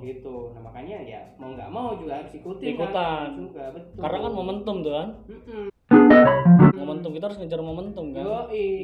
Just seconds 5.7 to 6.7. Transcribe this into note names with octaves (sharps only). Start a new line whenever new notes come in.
B3 D4 G#4
B3 A4 D#5
C2 C#5 B5
F3
D3 F#3 G#3 A3 C#4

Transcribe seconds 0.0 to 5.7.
gitu nah makanya ya mau nggak mau juga harus ikutin Ikutan. kan juga betul Karena kan momentum tuh kan. Mm-mm.